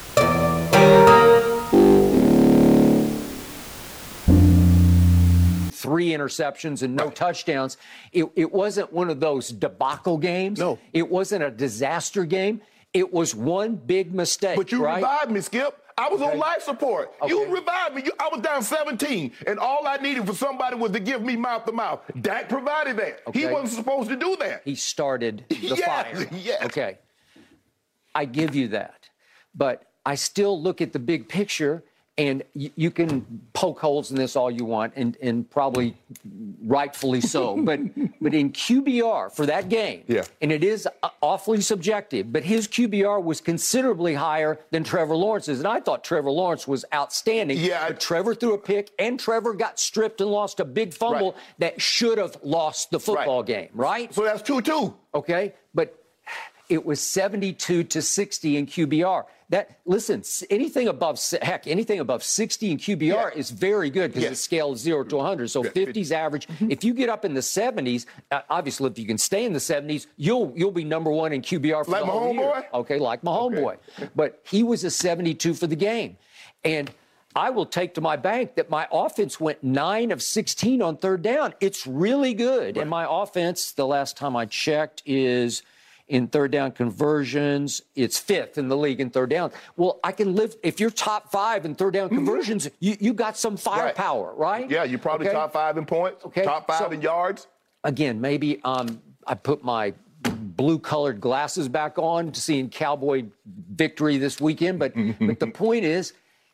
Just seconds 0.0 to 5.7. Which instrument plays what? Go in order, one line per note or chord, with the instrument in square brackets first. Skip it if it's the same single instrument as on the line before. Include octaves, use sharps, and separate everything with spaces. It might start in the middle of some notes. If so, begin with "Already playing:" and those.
[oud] E2 D5
[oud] D#3 G3 G4 [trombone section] A#4 [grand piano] C#5
[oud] A#3 [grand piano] D#6
[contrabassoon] G1
D1
[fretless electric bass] F2 B3 D4